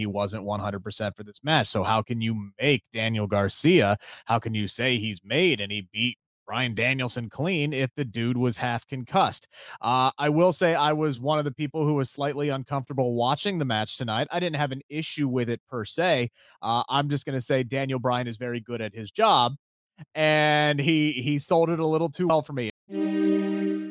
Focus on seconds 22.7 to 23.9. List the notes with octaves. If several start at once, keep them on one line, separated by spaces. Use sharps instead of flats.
G3 D#4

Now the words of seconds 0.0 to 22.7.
He wasn't 100% for this match. So, how can you make Daniel Garcia? How can you say he's made and he beat Bryan Danielson clean if the dude was half concussed. Uh, I will say I was one of the people who was slightly uncomfortable watching the match tonight. I didn't have an issue with it per se. Uh, I'm just going to say Daniel Bryan is very good at his job and he he sold it a little too well for me.